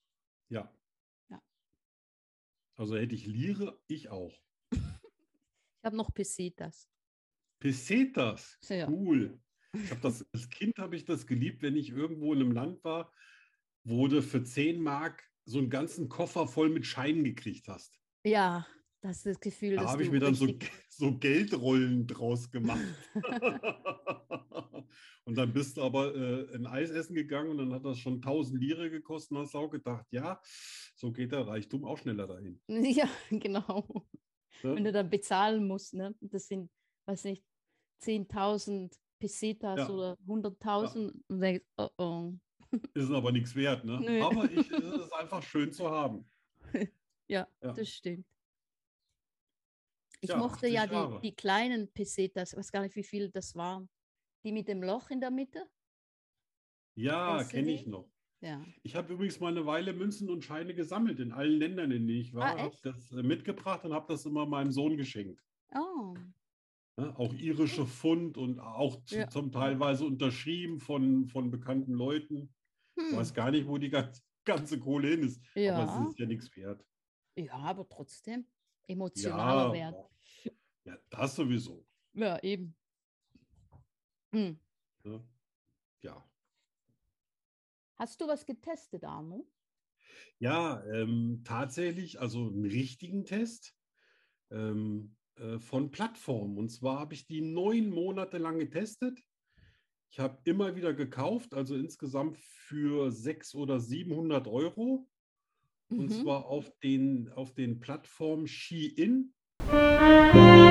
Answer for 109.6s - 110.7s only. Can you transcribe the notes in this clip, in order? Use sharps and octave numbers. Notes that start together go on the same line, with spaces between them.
D4
D#4
A#2 G3 D4 F4 G4 C5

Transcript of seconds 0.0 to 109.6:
Ja. Ja. Also hätte ich Lire, ich auch. Ich habe noch Pesetas. Pesetas, Ja. cool. Ich habe das, als Kind habe ich das geliebt, wenn ich irgendwo in einem Land war, wo du für 10 Mark so einen ganzen Koffer voll mit Scheinen gekriegt hast. Ja, das ist das Gefühl, Da habe ich mir dann so, so Geldrollen draus gemacht. und dann bist du aber äh, ein Eis essen gegangen und dann hat das schon 1000 Lire gekostet und hast auch gedacht, ja, so geht der Reichtum auch schneller dahin. Ja, genau. Wenn Ne? du dann bezahlen musst, ne? Das sind, weiß nicht, 10.000 Pesetas Ja. oder 100.000 und denkst, oh oh. Ist aber nichts wert, ne? Nö. Aber ich, es ist einfach schön zu haben. Ja, Ja. das stimmt. Ich Ja, mochte 80 ja die, die kleinen Pesetas, ich weiß gar nicht, wie viel das waren. Die mit dem Loch in der Mitte? Ja, kenne ich noch. Ja. Ich habe übrigens mal eine Weile Münzen und Scheine gesammelt in allen Ländern, in denen ich war. Ah, habe das äh, mitgebracht und habe das immer meinem Sohn geschenkt. Oh? Auch irische Pfund und auch Ja. zum teilweise unterschrieben von, von bekannten Leuten. Ich hm. weiß gar nicht, wo die ganze, ganze Kohle hin ist. Aber Ja. es ist ja nichts wert. Ja, aber trotzdem emotionaler Ja, Wert. ja, das sowieso. Ja, eben. Hm. Ne? Ja, Hast du was getestet, Arno? ja ähm, tatsächlich, also einen richtigen Test ähm, äh, von Plattformen. Und zwar habe ich die neun Monate lang getestet. Ich habe immer wieder gekauft, also insgesamt für 600 oder 700 Euro. Und Mhm. zwar auf den, auf den Plattformen Shein,